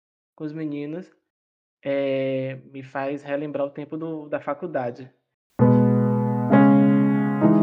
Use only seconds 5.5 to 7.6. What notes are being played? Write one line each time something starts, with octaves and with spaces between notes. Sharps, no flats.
B2 G#3 B3
C#3 G#3 C#4
E3 G#3 D#4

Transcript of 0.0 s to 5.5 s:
com os meninos, é, me faz relembrar o tempo do, da faculdade.